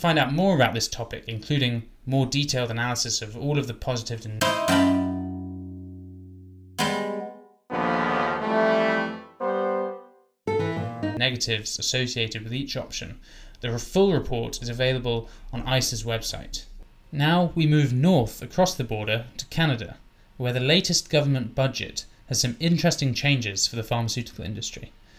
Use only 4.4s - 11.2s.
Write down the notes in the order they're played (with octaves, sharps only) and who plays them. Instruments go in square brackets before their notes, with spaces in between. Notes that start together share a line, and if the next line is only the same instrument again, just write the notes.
[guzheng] D#4 E4 C5
F#2 G5 A5 B5
G3 G#3 B3
[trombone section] A#1 D#2 D3 F3 B3
F2 E3 G3 A3
G3 B3 C5
[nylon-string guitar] A4
E3
A#2
D#4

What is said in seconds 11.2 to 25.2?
negatives associated with each option, the full report is available on ICER's website. Now we move north across the border to Canada, where the latest government budget has some interesting changes for the pharmaceutical industry.